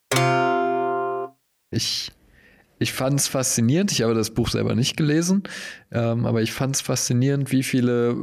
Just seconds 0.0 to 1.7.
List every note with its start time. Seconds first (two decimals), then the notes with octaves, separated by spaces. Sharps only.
0.12 C3 F4